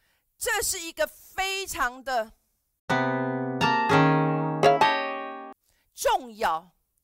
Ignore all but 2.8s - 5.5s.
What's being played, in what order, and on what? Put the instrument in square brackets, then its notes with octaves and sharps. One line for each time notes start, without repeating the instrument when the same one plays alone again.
[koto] C3 B3
A#3 A5 A#5
D#3 C#4 G#4
[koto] E4 [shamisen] G#4 C#5 F5
[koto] G4 C#5 D#5 [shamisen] A5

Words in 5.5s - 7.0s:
重要，